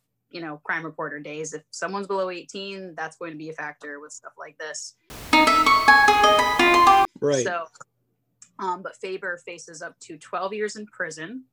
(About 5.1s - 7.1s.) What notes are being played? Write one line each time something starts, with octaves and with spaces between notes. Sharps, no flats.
D#4
E5
C#6
G#5
G#4
D#5
B5
F4
C6
G4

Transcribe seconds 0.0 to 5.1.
you know, crime reporter days. If someone's below 18, that's going to be a factor with stuff like this.